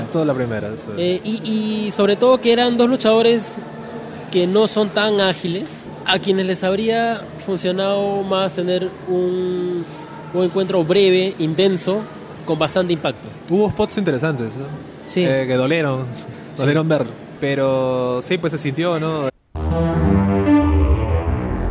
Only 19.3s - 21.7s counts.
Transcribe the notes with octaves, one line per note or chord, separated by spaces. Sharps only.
D#2
E3
D#2
G2
G2
D4
D#2
C2
A2
E2
B1
F1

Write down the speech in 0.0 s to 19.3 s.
Excepto la primera. sí. eh, y, y sobre todo que eran dos luchadores que no son tan ágiles, a quienes les habría funcionado más tener un, un encuentro breve, intenso, con bastante impacto. Hubo spots interesantes, ¿no? Sí. Eh, que dolieron, dolieron ver. Pero sí, pues se sintió, ¿no?